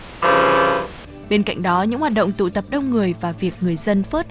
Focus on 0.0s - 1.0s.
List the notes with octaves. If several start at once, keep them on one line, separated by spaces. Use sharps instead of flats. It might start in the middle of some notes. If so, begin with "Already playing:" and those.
G2 C#3 E3 F3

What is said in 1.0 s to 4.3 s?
Bên cạnh đó, những hoạt động tụ tập đông người và việc người dân phớt